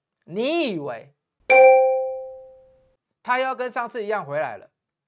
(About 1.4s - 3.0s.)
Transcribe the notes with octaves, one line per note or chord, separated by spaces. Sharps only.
C5 G5 D7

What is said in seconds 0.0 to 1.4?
你以为